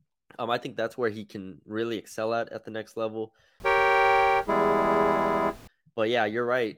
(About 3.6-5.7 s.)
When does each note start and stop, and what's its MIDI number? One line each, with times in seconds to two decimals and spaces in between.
3.65 4.39 67
3.65 4.39 70
3.65 4.39 73
3.65 4.39 79
4.48 5.49 40
4.48 5.49 55
4.48 5.49 56
4.48 5.49 64
4.48 5.49 68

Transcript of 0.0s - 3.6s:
um, I think that's where he can really excel at at the next level.